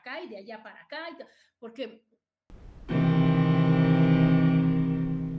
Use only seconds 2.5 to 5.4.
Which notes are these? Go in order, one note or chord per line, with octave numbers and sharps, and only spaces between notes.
C3 D#3 E3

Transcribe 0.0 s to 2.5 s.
acá y de allá para acá, porque